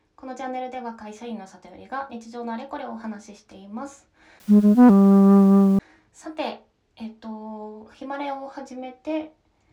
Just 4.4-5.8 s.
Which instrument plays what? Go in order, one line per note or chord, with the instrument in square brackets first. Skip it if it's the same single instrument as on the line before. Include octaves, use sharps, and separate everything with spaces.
[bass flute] G#3
G#3
B3
G3